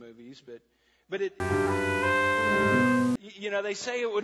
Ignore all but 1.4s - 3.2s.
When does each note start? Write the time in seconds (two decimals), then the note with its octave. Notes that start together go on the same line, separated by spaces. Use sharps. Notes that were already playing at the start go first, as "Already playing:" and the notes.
Already playing: F#2 F#3 G4
1.49 G2 G3
1.68 B4
2.03 C5
2.38 A3
2.45 G#3
2.53 G3
2.60 G#2 G#3
2.72 B2 B3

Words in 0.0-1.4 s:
movies, but, but it,